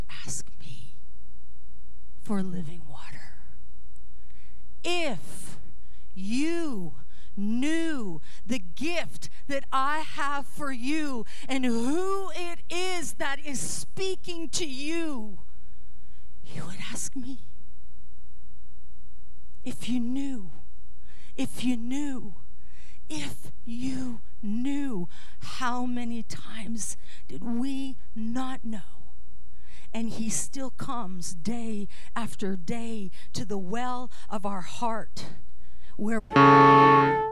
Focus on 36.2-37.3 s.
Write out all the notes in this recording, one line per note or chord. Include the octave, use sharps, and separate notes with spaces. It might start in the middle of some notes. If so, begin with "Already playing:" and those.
C#3 A4 C#6